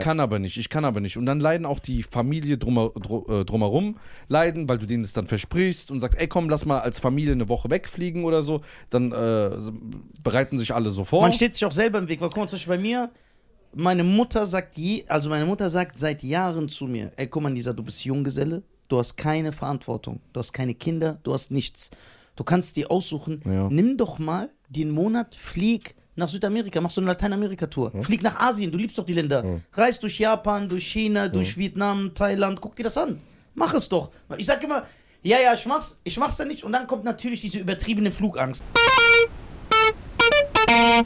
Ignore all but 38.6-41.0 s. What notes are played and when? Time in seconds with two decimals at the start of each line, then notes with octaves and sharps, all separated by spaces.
38.76 A#4
38.87 C5
38.98 A#4
39.72 A4
40.21 A#4
40.32 D5
40.57 A4
40.69 A#3